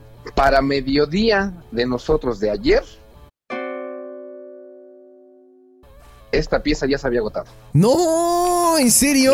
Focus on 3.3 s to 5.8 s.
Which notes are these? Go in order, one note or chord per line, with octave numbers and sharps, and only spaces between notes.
C4 F#4 C5 D5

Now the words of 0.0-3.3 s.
Para mediodía de nosotros de ayer,